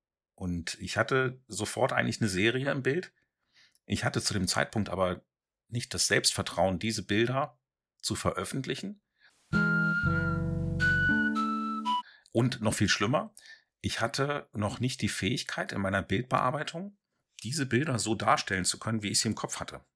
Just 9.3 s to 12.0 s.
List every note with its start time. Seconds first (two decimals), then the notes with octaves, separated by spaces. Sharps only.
9.53 E3 G#3 F6
10.03 F#1 E3
10.80 F#6
11.09 A3 D4
11.35 E6
11.85 B5